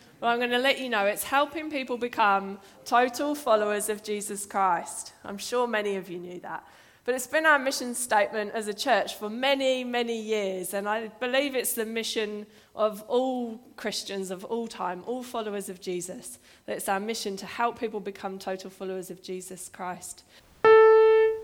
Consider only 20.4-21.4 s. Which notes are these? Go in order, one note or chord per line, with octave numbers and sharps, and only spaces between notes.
A4